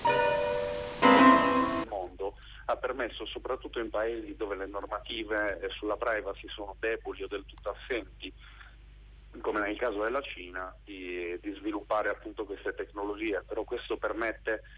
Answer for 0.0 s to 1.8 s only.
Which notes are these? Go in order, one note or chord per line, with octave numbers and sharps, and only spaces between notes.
B4 D5 A#5
G#3 A#3 C4 D4 B4 F5
E3 C4 C#4 E4